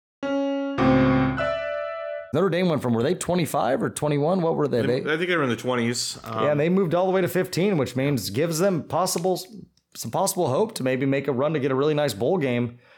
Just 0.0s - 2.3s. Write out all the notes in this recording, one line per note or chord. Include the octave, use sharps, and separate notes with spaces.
C#4
C#2 A2 C4 F#4 D6
D5 E5 E6 F#6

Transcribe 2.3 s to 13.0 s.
Notre Dame went from were they 25 or 21? What were they? They- I think they were in the twenties. Um, yeah, and they moved all the way to 15, which means gives them possible some possible hope to maybe make a run to get a really nice bowl game.